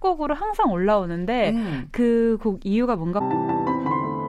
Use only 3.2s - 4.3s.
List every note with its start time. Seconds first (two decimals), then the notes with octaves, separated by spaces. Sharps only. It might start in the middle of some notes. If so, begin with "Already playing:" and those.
Already playing: C3 G3 A5
3.31 E3 A5
3.48 E2 A5
3.67 C4 B5
3.85 D3 B5
3.91 C6
4.03 A3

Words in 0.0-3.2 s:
곡으로 항상 올라오는데 음. 그곡 이유가 뭔가